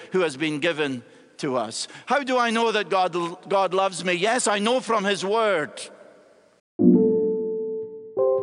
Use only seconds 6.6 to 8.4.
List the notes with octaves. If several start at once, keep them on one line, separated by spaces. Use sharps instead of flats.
F#3 G#3 A#3 B3 D4 F4
A4
G4 C5